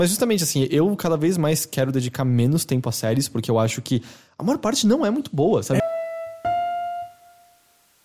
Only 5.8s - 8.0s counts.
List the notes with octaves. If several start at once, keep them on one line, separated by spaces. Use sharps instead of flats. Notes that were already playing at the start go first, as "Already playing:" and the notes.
Already playing: E5
F5